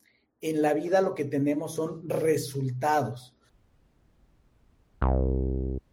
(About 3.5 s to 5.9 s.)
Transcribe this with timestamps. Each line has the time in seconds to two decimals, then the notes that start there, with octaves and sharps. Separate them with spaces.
5.01 C2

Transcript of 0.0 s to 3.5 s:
En la vida lo que tenemos son resultados.